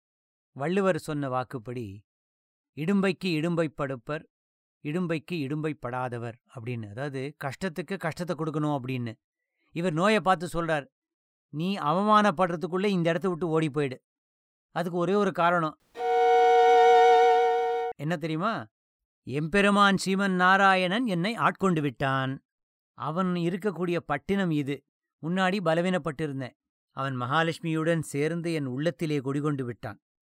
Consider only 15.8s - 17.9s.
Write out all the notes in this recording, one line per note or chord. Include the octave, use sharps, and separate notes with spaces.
A#4 F#5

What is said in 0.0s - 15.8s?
வள்ளுவர் சொன்ன வாக்குப்படி இடும்பைக்கு இடும்பை படுப்பர் இடும்பைக்கு இடும்பைப்படாதவர் அப்படின்னு. அதாவது கஷ்டத்துக்கு கஷ்டத்தை கொடுக்கணும் அப்படின்னு. இவர் நோயை பார்த்து சொல்றார் நீ அவமானப்படுறதுக்குள்ளே இந்த இடத்த விட்டு ஓடி போயிடு. அதுக்கு ஒரே ஒரு காரணம்.